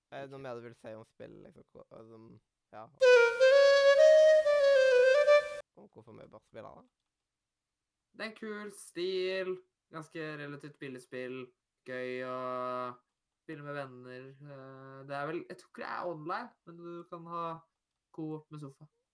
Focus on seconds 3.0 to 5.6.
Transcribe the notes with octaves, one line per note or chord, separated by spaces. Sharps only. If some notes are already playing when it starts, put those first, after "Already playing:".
C5
B4
A#4
C5
C#5
D#5
D5
C#5
C5
B4
C5
D5
D5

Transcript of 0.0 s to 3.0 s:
Er det noe mer du vil si om spill? Liksom, altså, ja,